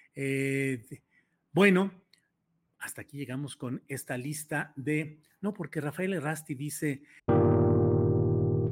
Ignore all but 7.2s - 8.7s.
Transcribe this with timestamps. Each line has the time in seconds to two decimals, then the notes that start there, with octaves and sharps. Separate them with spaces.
7.28 G1 A#2 D#3 G4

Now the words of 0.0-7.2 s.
Eh, bueno, hasta aquí llegamos con esta lista de, no, porque Rafael Errasti dice,